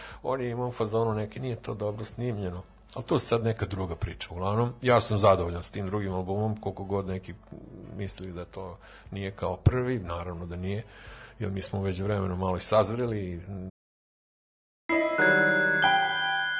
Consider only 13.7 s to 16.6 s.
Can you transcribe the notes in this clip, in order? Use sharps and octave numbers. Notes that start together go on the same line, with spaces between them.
E4 D#5 C7
D#3 F#3 G3 F#6 G#6
G5 B5 G6 G7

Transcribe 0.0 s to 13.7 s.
on je imao fazonu neke, nije to dobro snimljeno. Ali to je sad neka druga priča. Uglavnom, ja sam zadovoljan s tim drugim albumom, koliko god neki mislili da to nije kao prvi, naravno da nije jer mi smo već vremeno malo i sazreli i